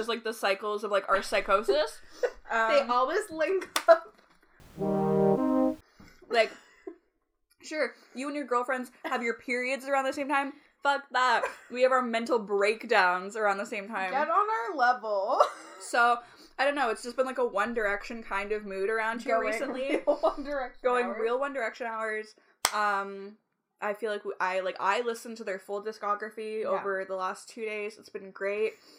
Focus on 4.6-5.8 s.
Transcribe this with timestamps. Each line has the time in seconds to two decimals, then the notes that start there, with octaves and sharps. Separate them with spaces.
4.79 D#3 G3
5.37 C4 D#4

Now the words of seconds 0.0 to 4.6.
just like the cycles of like our psychosis. Um, they always link up.